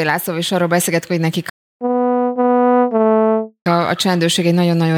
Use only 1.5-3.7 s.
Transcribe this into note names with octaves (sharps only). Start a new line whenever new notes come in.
B3
B3
A3